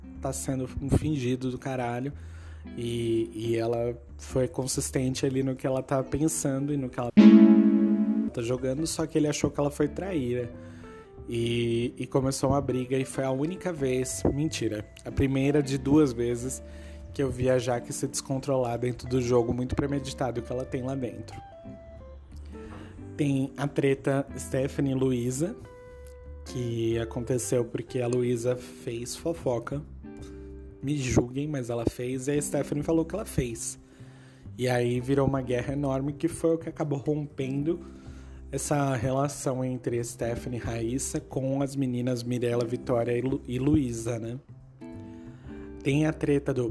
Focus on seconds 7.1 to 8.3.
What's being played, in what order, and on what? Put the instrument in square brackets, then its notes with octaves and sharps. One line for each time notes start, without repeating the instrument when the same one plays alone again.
[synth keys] G#3 A3 C#4 E4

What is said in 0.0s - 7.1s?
tá sendo um fingido do caralho. E, e ela foi consistente ali no que ela tá pensando e no que ela